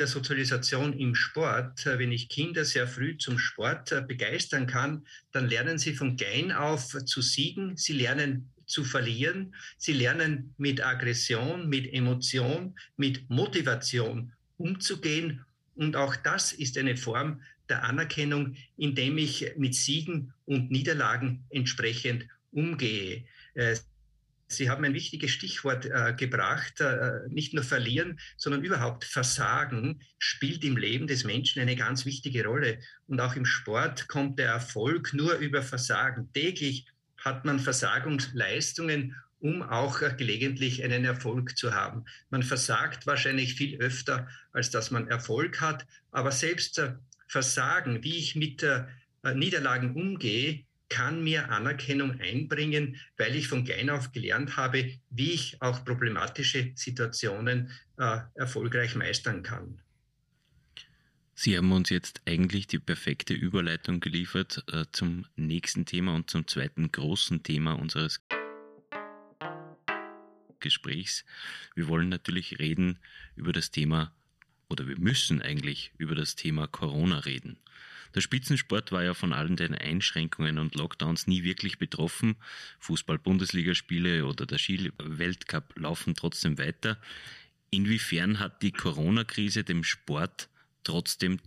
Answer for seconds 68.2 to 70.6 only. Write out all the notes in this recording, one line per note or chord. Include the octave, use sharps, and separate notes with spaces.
A3 D4 B4
G#3 D4
D#3 F3
G#3 E4 F#4 G4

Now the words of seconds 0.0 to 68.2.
der Sozialisation im Sport, äh, wenn ich Kinder sehr früh zum Sport äh, begeistern kann, dann lernen sie von klein auf zu siegen, sie lernen zu verlieren, sie lernen mit Aggression, mit Emotion, mit Motivation umzugehen. Und auch das ist eine Form der Anerkennung, indem ich mit Siegen und Niederlagen entsprechend umgehe. Sie haben ein wichtiges Stichwort äh, gebracht. Äh, nicht nur verlieren, sondern überhaupt Versagen spielt im Leben des Menschen eine ganz wichtige Rolle. Und auch im Sport kommt der Erfolg nur über Versagen. Täglich hat man Versagungsleistungen, um auch gelegentlich einen Erfolg zu haben. Man versagt wahrscheinlich viel öfter, als dass man Erfolg hat. Aber selbst äh, Versagen, wie ich mit äh, Niederlagen umgehe, kann mir Anerkennung einbringen, weil ich von klein auf gelernt habe, wie ich auch problematische Situationen äh, erfolgreich meistern kann. Sie haben uns jetzt eigentlich die perfekte Überleitung geliefert äh, zum nächsten Thema und zum zweiten großen Thema unseres